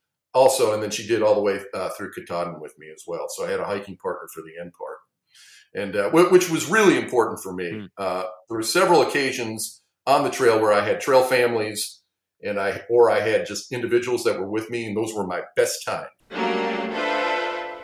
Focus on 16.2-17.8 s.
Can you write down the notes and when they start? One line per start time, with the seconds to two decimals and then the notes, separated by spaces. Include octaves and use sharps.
16.34 F#3 G3 A3 A#3 C#4 D4
16.93 D4 F4 A4 B4 C5 E5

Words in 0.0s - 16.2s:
also, and then she did all the way uh, through Katahdin with me as well, so I had a hiking partner for the end part. And uh, which was really important for me. Mm. there were several occasions on the trail where I had trail families and I or I had just individuals that were with me, and those were my best times.